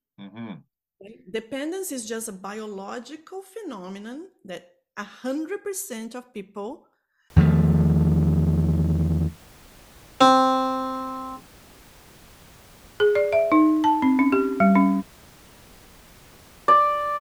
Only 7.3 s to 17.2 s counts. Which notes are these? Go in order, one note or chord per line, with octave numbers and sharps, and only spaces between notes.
E2 D#3 F3 A3
C4
G#4
D5
E5
D#4
A5
C4
C#4
G4
G3
C#4
D5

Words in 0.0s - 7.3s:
Mm-hmm Dependence is just a biological phenomenon that 100% of people